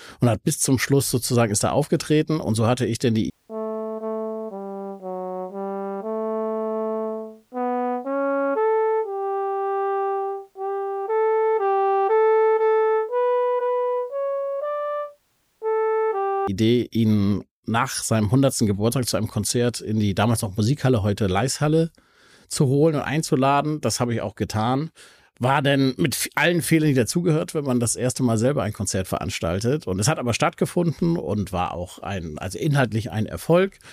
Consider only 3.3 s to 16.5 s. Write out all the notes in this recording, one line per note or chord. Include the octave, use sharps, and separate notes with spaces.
A3
A3
G3
F#3
G3
A3
B3
C#4
A4
G4
G4
A4
G4
A4
A4
B4
B4
C#5
D5
A4
G4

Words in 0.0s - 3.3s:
und hat bis zum Schluss sozusagen ist er aufgetreten und so hatte ich denn die